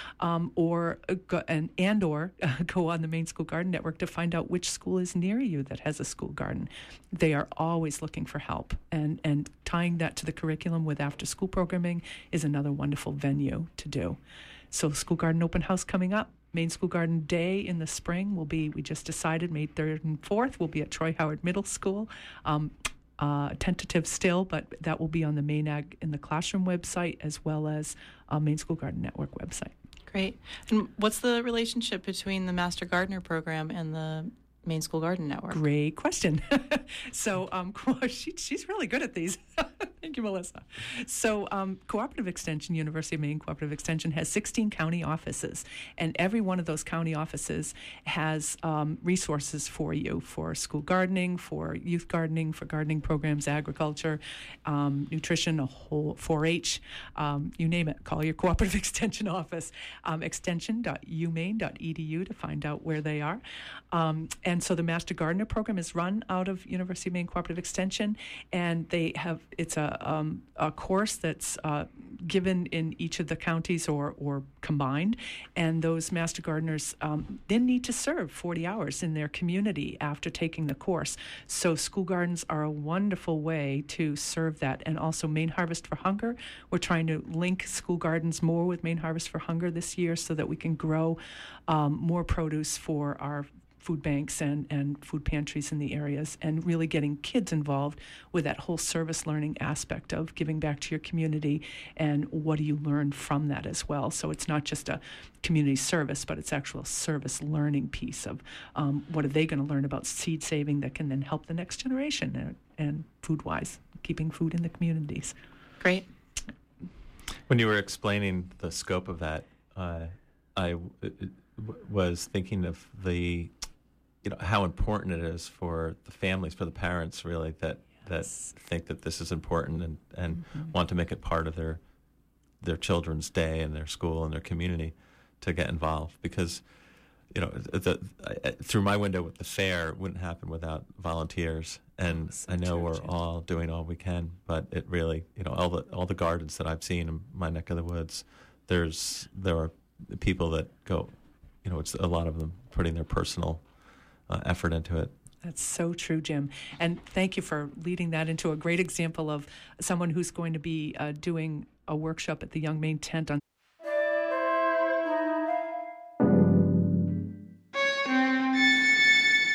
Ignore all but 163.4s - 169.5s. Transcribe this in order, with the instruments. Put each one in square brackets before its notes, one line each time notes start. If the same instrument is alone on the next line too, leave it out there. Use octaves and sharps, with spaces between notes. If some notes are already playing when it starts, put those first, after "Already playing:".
[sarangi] E4 [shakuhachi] D5
[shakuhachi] C5
D#4
F5
[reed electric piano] G2 C#3 F3 G#3 B3 D4
[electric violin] C#5
C4
A6 C#7